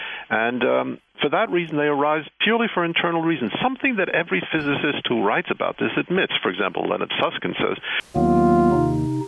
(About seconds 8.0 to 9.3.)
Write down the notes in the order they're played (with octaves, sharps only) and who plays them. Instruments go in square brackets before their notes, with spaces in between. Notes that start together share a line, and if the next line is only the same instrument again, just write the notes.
[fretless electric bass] D#2 [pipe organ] F#3 A#3 B3 [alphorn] F4
[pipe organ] C3 D#4